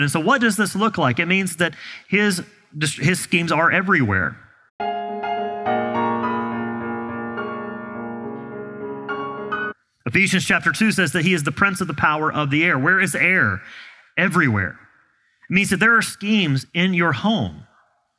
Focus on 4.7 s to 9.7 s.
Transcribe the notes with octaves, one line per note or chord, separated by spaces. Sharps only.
G#3 F5 G#5
G#3
F5 G#5
G#3
A#2 D#5 F#5
A#2 A#5 C#6
A#2 B5 D#6
A#2
A#2
A#2
G#3 C#6 F6
G#3
A#2
C#3
G#3
C#3
C#3 C#6 F6
G#3
D#6 F#6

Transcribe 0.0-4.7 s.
And so, what does this look like? It means that his, his schemes are everywhere.